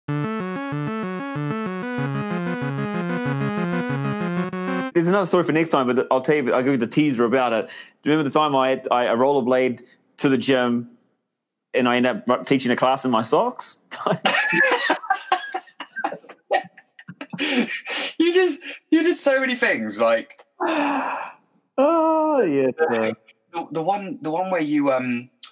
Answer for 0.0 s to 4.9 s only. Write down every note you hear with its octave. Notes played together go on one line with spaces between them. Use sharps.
D3
A3
F#3
C#4
D3
A3
F#3
C#4
D3
A3
F#3
B3
C#3
G#3
F3
B3
C#3
G#3
F3
B3
C#3
G#3
F3
B3
C#3
G#3
F3
F#3
F#3
C4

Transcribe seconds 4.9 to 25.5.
there's, another story for next time, but I'll tell you. I'll give you the teaser about it. Do you remember the time I had, I, rollerblade to the gym and I end up teaching a class in my socks? you did you did so many things like oh yeah. the, the one the one where you um